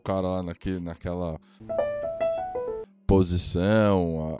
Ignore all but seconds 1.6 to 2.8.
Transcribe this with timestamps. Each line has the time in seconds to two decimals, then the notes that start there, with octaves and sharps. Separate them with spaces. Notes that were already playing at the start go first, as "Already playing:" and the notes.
Already playing: A2
1.69 E5
1.78 D5
2.03 E5
2.21 E5
2.38 F#5
2.55 B4
2.68 A4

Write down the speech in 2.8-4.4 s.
posição,